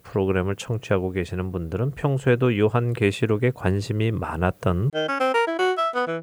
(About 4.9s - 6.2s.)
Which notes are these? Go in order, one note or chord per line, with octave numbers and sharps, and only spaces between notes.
D#3
C#4
C4
A#4
E4
F#4
E5
B3
E3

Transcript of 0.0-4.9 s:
프로그램을 청취하고 계시는 분들은 평소에도 요한 계시록에 관심이 많았던